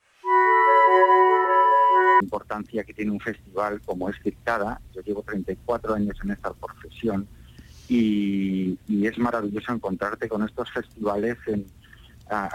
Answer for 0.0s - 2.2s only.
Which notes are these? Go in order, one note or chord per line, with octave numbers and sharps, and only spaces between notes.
F#4 B5
A4
C#5
F#4
F#4
A4
C#5 B5
C#5
F#4